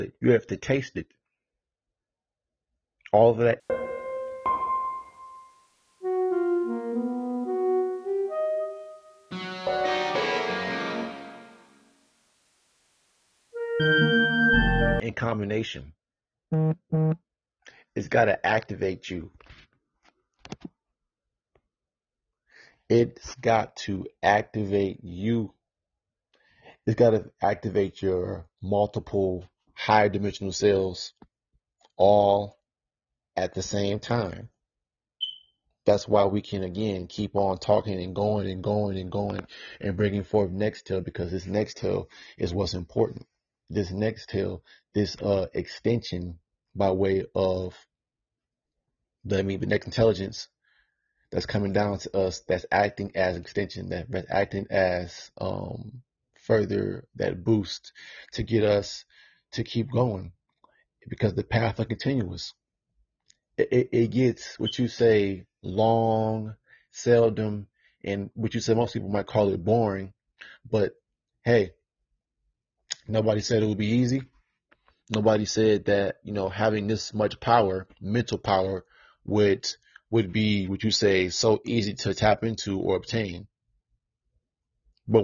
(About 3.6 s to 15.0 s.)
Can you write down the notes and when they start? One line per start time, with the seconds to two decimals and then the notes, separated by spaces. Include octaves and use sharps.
3.70 C5
4.46 C6
6.03 F#4
6.30 F4
6.65 A#3
6.93 B3
7.46 F#4
8.04 G4
8.30 D#5
9.32 F#3
9.67 C#5 D5 F#5
9.85 D#4 G4
10.15 A#3 B3 E4 G#4 A4 C#5
10.50 F#2
10.70 C#2
13.56 A#4
13.80 D#3 G6
14.01 A#3
14.53 F1 D#3 A5
14.81 A#4 D5